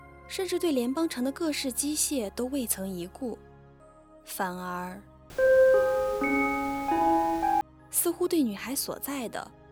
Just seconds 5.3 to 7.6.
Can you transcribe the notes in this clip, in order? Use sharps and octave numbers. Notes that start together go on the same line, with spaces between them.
C5
G#4
C#4 C#7
E4 G#5
G5 G#5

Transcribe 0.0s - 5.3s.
甚至对联邦城的各式机械都未曾一顾，反而